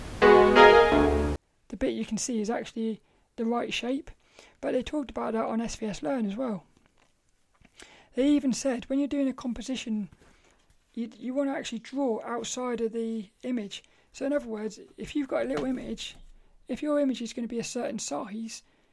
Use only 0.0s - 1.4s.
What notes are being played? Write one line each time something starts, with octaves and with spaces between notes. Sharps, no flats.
G#3 B3 F#4
G#4 A#4 D#5 F5 G#5
D2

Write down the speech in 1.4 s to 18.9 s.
the bit you can see, is actually the right shape. But they talked about that on SVS Learn as well. They even said when you're doing a composition, you you want to actually draw outside of the image. So in other words, if you've got a little image if your image is going to be a certain size,